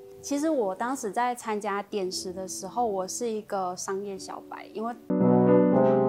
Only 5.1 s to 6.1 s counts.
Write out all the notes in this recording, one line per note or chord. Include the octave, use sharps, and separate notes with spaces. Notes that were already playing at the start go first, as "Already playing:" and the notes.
Already playing: F#3 B3 D4
B2 F#3
B3 D4
C3 G#3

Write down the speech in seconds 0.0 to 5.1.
其实我当时在参加点石的时候，我是一个商业小白，因为。